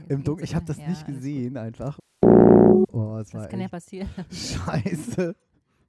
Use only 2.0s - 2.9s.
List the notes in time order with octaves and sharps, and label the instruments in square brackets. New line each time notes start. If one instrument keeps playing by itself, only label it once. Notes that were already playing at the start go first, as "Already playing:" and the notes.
[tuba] A#1 [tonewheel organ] G#3 F#4